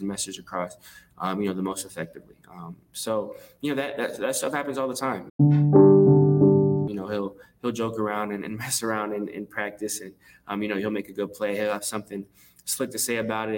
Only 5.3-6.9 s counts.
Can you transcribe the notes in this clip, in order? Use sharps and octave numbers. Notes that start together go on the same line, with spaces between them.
D3
G3 D4 G4
D3
G3 D4 G4